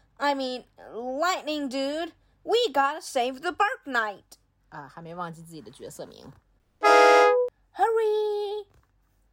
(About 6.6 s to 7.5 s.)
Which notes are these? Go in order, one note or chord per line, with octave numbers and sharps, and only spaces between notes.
D#4 E4 G#4 B4 F5